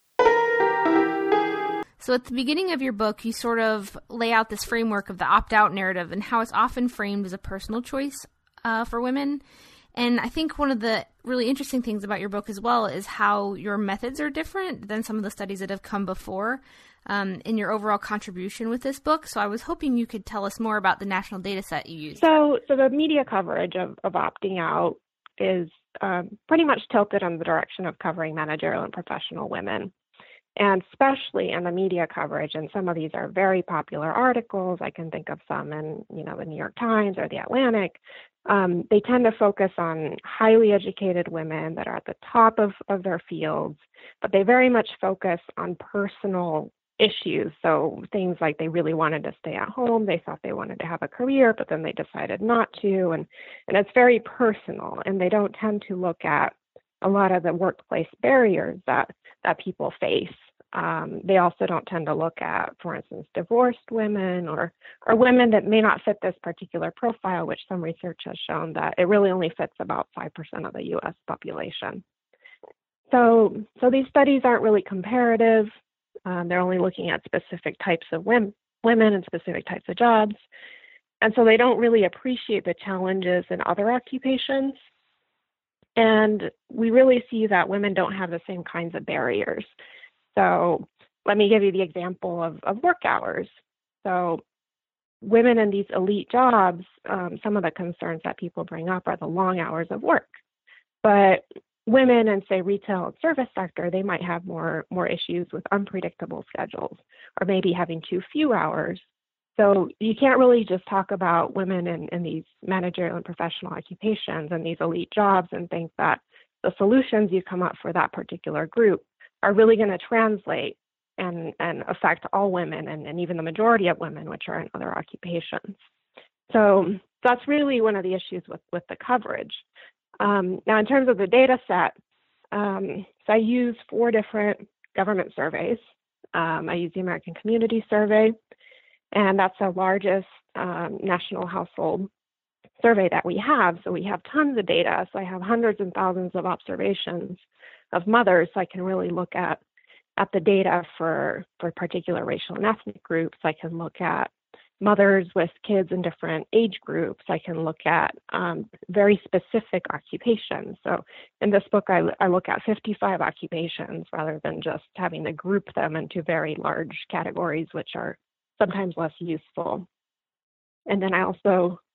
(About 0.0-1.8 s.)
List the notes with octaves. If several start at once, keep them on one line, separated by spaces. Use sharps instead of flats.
B4
A#4
G4
E4
G4
G#4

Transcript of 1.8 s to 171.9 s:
So at the beginning of your book, you sort of lay out this framework of the opt out narrative and how it's often framed as a personal choice uh, for women. And I think one of the really interesting things about your book as well is how your methods are different than some of the studies that have come before um, in your overall contribution with this book. So I was hoping you could tell us more about the national data set you used. So, so the media coverage of, of opting out is um, pretty much tilted in the direction of covering managerial and professional women. And especially in the media coverage, and some of these are very popular articles. I can think of some in, you know, the New York Times or the Atlantic. Um, they tend to focus on highly educated women that are at the top of, of their fields, but they very much focus on personal issues. So things like they really wanted to stay at home, they thought they wanted to have a career, but then they decided not to, and and it's very personal. And they don't tend to look at a lot of the workplace barriers that that people face. Um, they also don't tend to look at, for instance, divorced women or or women that may not fit this particular profile, which some research has shown that it really only fits about five percent of the U.S. population. So, so these studies aren't really comparative. Um, they're only looking at specific types of women, women and specific types of jobs. And so they don't really appreciate the challenges in other occupations. And we really see that women don't have the same kinds of barriers. So let me give you the example of, of work hours. So women in these elite jobs, um, some of the concerns that people bring up are the long hours of work. But women in say retail and service sector they might have more more issues with unpredictable schedules or maybe having too few hours. So you can't really just talk about women in, in these managerial and professional occupations and these elite jobs and think that the solutions you come up for that particular group are really going to translate and, and affect all women and, and even the majority of women which are in other occupations. So that's really one of the issues with, with the coverage um, now, in terms of the data set, um, so I use four different government surveys. Um, I use the American Community Survey, and that's the largest um, national household survey that we have. So we have tons of data. So I have hundreds and thousands of observations of mothers. So I can really look at at the data for for particular racial and ethnic groups. I can look at mothers with kids in different age groups. I can look at um, very specific occupations. So in this book, I, I, look at 55 occupations rather than just having to group them into very large categories, which are sometimes less useful. And then I also